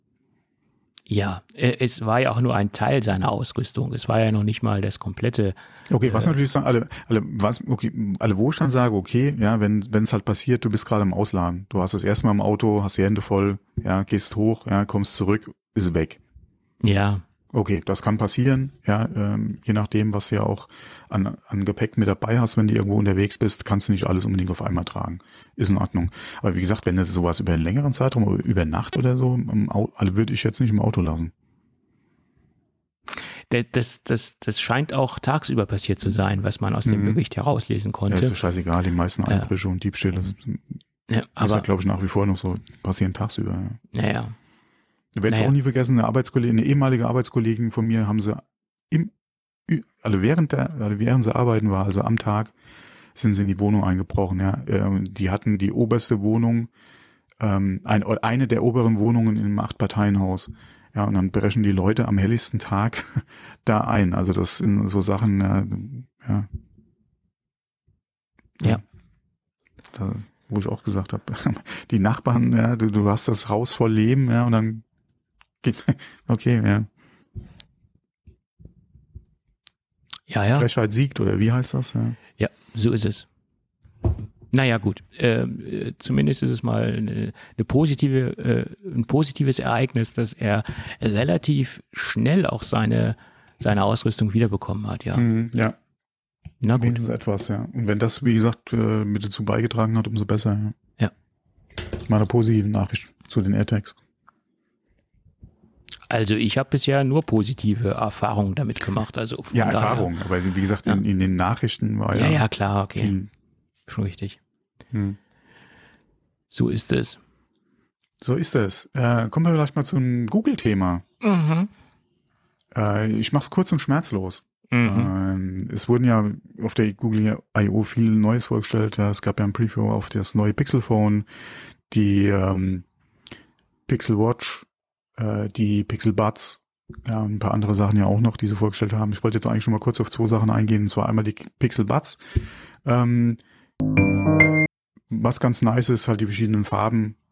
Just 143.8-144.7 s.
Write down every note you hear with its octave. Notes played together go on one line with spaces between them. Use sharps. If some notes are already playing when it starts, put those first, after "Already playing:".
Already playing: G#1
G2 D7
D#3
C7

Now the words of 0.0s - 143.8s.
ja, äh, es war ja auch nur ein Teil seiner Ausrüstung. Es war ja noch nicht mal das komplette. Okay, was äh, natürlich sagen, alle, alle, was, okay, alle, wo ich dann sage, okay, ja, wenn, wenn es halt passiert, du bist gerade im Ausladen, du hast das erste Mal im Auto, hast die Hände voll, ja, gehst hoch, ja, kommst zurück, ist weg. Ja. Okay, das kann passieren, ja, ähm, je nachdem, was du ja auch an, an Gepäck mit dabei hast, wenn du irgendwo unterwegs bist, kannst du nicht alles unbedingt auf einmal tragen. Ist in Ordnung. Aber wie gesagt, wenn du sowas über einen längeren Zeitraum, über Nacht oder so, also würde ich jetzt nicht im Auto lassen. Das, das, das scheint auch tagsüber passiert zu sein, was man aus dem mhm. Bericht herauslesen konnte. Ja, ist ja scheißegal, die meisten Einbrüche ja. und Diebstähle ja, aber, ist ja, glaube ich, nach wie vor noch so, passieren tagsüber. Ja, ja. Werde naja. ich auch nie vergessen, eine Arbeitskollegin, eine ehemalige Arbeitskollegin von mir haben sie im, also während der, also während sie arbeiten war, also am Tag, sind sie in die Wohnung eingebrochen, ja. Ähm, die hatten die oberste Wohnung, ähm, ein, eine der oberen Wohnungen im Acht-Parteien-Haus. Ja, und dann brechen die Leute am helligsten Tag da ein. Also das sind so Sachen, ja. Ja. Ja. Da, wo ich auch gesagt habe, die Nachbarn, ja, du, du hast das Haus voll Leben, ja, und dann okay, ja. Ja, ja. Frechheit siegt, oder wie heißt das? Ja. Ja, so ist es. Naja, gut. Ähm, äh, zumindest ist es mal eine, eine positive, äh, ein positives Ereignis, dass er relativ schnell auch seine, seine Ausrüstung wiederbekommen hat, ja. Mhm, ja, Na gut. wenigstens etwas, ja. Und wenn das, wie gesagt, äh, mit dazu beigetragen hat, umso besser, ja. Ja. Mal eine positive Nachricht zu den AirTags. Also ich habe bisher nur positive Erfahrungen damit gemacht. Also von Ja, daher- Erfahrung, aber wie gesagt, in, in den Nachrichten war Ja, ja, ja, klar, okay. viel. Schon richtig. Hm. So ist es. So ist es. Äh, kommen wir vielleicht mal zum Google-Thema. Mhm. Äh, ich mach's kurz und schmerzlos. Mhm. Ähm, es wurden ja auf der Google I.O. viel Neues vorgestellt. Es gab ja ein Preview auf das neue Pixel Phone, die ähm, Pixel Watch, äh, die Pixel Buds, ja, ein paar andere Sachen ja auch noch, die sie vorgestellt haben. Ich wollte jetzt eigentlich schon mal kurz auf zwei Sachen eingehen, und zwar einmal die Pixel Buds. Ähm,